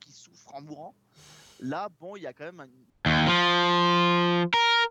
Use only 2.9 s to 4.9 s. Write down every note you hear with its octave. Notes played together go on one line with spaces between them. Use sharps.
D#2
F3
A#4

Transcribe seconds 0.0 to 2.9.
qu'ils souffrent en mourant. Là, bon, il y a quand même un